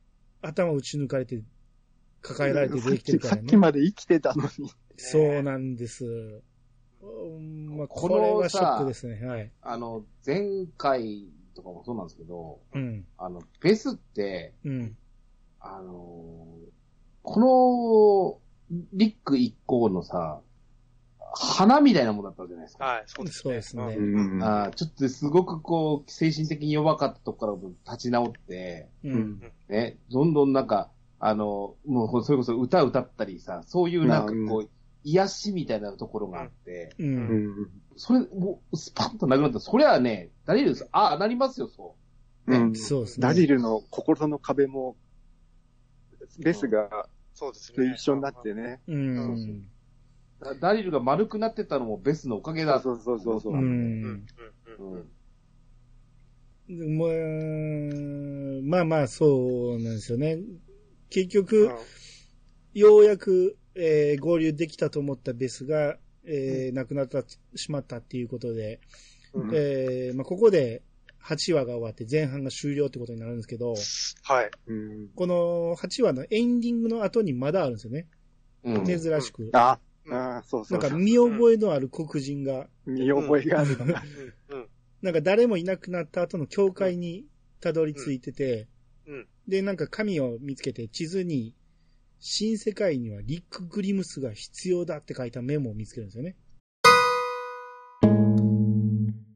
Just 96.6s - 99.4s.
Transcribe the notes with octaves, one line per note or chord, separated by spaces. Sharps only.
B4 C6 D#6
A2 G#3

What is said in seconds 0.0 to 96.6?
頭打ち抜かれて、抱えられて出てきてるかさらね。っきまで生きてたのに。そうなんです。うんまあ、ここれはのさショックですね。はい。あの、前回とかもそうなんですけど、うん。あの、ベスって、うん。あのーこの、リック一行のさ、花みたいなものだったじゃないですか。はい、そうですね。そうですねうんあーちょっとすごくこう、精神的に弱かったところから立ち直って、う。うんん。ね、どんどんなんか、あの、もうそれこそ歌歌ったりさ、そういうなんかこう、癒しみたいなところがあって、う。うん。ん。それ、もう、スパッとなくなった。ら、そりゃあね、ダリルです。ああ、なりますよ、そう。ん。そうですね。ダリルの心の壁も、ベスがそうですね。一緒になってね。うん。う。ダダリルが丸くなってたのもベスのおかげだ。そうそうそうそう。ううん。ん。うん。うん。うん。まあ、まあまあ、そうなん。ですよね。結局、ようやく、えー合流できたと思ったベスが、えー亡くなってしまったっていうことで、うんえーまあ、ここで 8話が終わって前半が終了ってことになるんですけど、はい。うん。この8話のエンディングの後にまだあるんですよね。うん。珍しく。あ、あそうそう。なか見覚えのある黒人が、見覚えがある。うん。うん。なんか誰もいなくなった後の教会にたどり着いてて、うん。で、なんか紙を見つけて地図に、新世界にはリック・グリムスが必要だって書いたメモを見つけるんですよね。